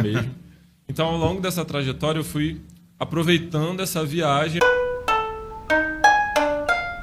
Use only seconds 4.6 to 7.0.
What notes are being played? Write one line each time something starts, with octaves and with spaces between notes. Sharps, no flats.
B4
A4
D#4
G#5
D4
F5